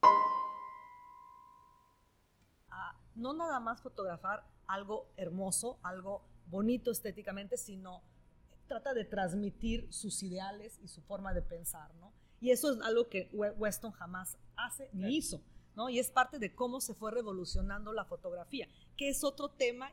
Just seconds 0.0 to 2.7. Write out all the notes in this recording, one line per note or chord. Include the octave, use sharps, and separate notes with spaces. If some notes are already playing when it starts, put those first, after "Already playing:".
B5 C6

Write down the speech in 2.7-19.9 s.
a no nada más fotografar algo hermoso, algo bonito estéticamente, sino trata de transmitir sus ideales y su forma de pensar, ¿no? Y eso es algo que Weston jamás hace ni hizo, ¿no? Y es parte de cómo se fue revolucionando la fotografía, que es otro tema